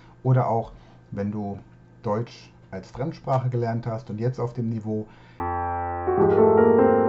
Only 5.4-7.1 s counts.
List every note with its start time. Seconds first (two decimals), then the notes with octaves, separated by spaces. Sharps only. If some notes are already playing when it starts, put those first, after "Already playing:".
Already playing: F2
6.07 F#4
6.17 G#2 F3 G#3 G4
6.31 A#4
6.37 A3 A4
6.58 A#3 A#4
6.78 C4 C5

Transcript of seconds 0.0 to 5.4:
oder auch wenn du Deutsch als Fremdsprache gelernt hast und jetzt auf dem Niveau